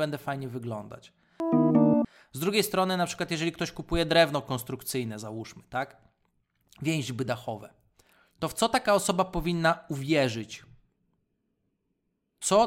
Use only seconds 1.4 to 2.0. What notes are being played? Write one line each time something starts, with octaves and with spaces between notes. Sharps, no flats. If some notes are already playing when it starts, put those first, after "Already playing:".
Already playing: E4
D#3 B3
A#3 D4